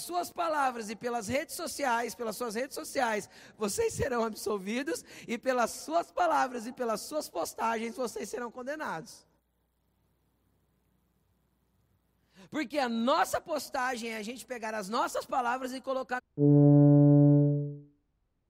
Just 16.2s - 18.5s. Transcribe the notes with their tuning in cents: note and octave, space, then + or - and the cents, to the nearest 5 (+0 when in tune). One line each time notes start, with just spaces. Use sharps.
D3 -25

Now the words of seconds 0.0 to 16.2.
suas palavras e pelas redes sociais, pelas suas redes sociais, vocês serão absolvidos, e pelas suas palavras e pelas suas postagens, vocês serão condenados. Porque a nossa postagem é a gente pegar as nossas palavras e colocar